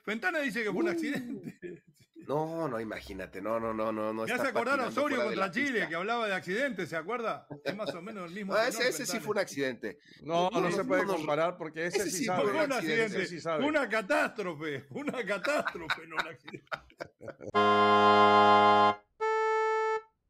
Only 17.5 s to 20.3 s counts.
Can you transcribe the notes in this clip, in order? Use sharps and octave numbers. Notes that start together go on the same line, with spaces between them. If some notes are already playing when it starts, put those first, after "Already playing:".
G#2 G#3 G#4 F5 C6
A4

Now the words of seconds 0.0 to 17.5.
Fentane dice que fue un uh. accidente. No, no, imagínate, no, no, no, no. Ya se acordaron Osorio contra Chile, que hablaba de accidentes, ¿se acuerda? Es más o menos el mismo. Ah, ese, sí fue un accidente. No, no, se puede comparar porque ese, sí, sabe. Fue un accidente, una catástrofe, una catástrofe, no un accidente.